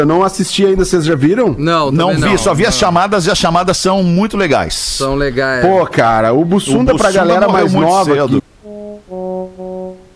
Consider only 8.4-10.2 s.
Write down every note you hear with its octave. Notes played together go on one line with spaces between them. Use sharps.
G#3
F#3
F#3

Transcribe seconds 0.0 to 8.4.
Não assisti ainda, vocês já viram? Não, Não vi, só vi as Não. chamadas e as chamadas são muito legais. São legais. Pô, cara, o Bussunda, O pra Bussunda galera mais nova cedo.